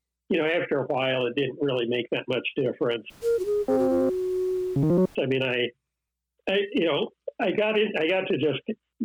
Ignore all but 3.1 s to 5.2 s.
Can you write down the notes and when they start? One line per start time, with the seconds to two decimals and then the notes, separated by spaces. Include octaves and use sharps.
3.23 A#4
3.39 F#4
3.45 G#4
3.68 C4 G#4
3.78 F#4
3.90 F4
4.00 F#4
4.76 C#3
4.83 D#3
4.90 F3
4.98 F#3